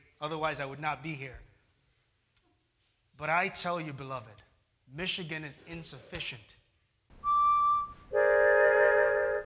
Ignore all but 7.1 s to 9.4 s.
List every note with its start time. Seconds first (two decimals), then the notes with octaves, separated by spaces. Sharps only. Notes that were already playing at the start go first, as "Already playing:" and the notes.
7.25 D6
8.13 G#4 A#4 C5 D5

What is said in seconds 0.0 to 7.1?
otherwise, I would not be here. But I tell you, beloved, Michigan is insufficient.